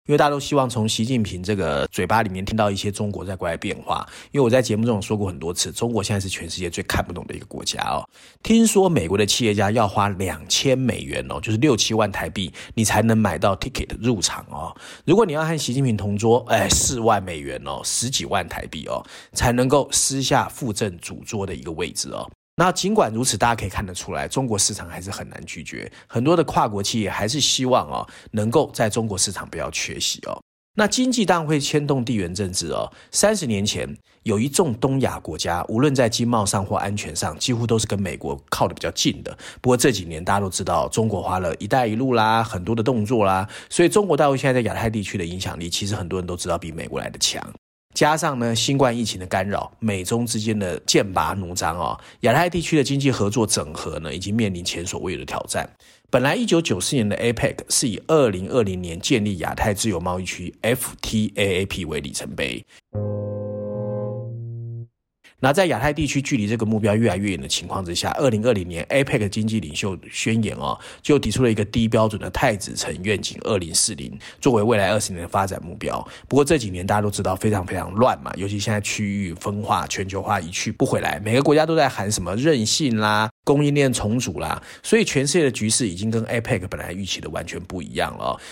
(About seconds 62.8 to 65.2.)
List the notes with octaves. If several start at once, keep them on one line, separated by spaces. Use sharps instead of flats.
G#2 B2 G#3 C5
A#2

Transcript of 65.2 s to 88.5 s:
那在亚太地区距离这个目标越来越远的情况之下，二零二零年 APEC 经济领袖宣言哦，就提出了一个低标准的太子城愿景二零四零，作为未来二十年的发展目标。不过这几年大家都知道非常非常乱嘛，尤其现在区域分化、全球化一去不回来，每个国家都在喊什么韧性啦、供应链重组啦，所以全世界的局势已经跟 APEC 本来预期的完全不一样了。